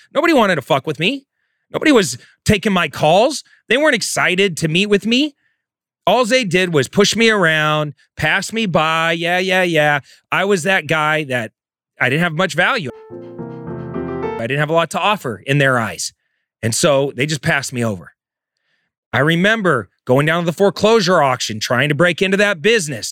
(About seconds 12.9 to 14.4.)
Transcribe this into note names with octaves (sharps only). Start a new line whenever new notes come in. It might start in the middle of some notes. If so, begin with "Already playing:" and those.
Already playing: A4
A#2 F3 C4
C3 E3 A#3
E2 C3 F3 A3
E2 C3 F3 C4 G4
G4
A#3 A4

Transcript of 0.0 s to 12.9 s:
Nobody wanted to fuck with me. Nobody was taking my calls. They weren't excited to meet with me. All they did was push me around, pass me by. Yeah, yeah, yeah. I was that guy that I didn't have much value.